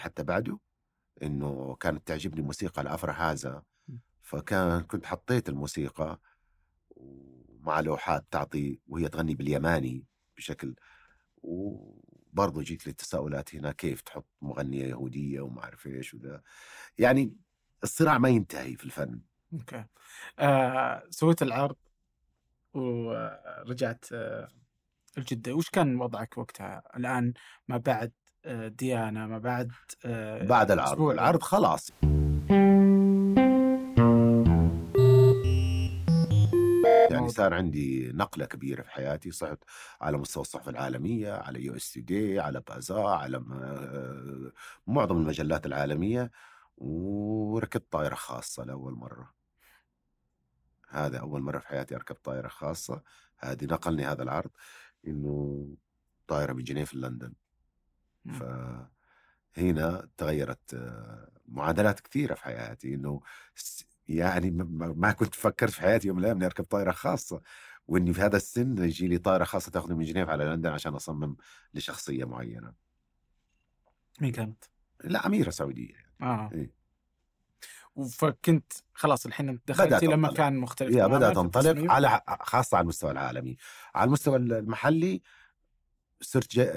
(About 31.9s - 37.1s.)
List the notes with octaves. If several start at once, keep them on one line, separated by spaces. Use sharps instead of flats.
D2
G3
C4
A#2
E2
B2 G4
F2
E3
G#2
F4
A#4 E5 F5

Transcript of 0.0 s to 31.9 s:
حتى بعده إنه كانت تعجبني موسيقى الافرا هذا فكان كنت حطيت الموسيقى ومع لوحات تعطي وهي تغني باليماني بشكل. وبرضه جيت للتساؤلات هنا كيف تحط مغنية يهودية وما أعرف إيش وذا. يعني الصراع ما ينتهي في الفن. Okay. آه سويت العرض ورجعت آه الجدة. وش كان وضعك وقتها؟ الآن ما بعد ديانه ما بعد آه، بعد العرض. العرض. خلاص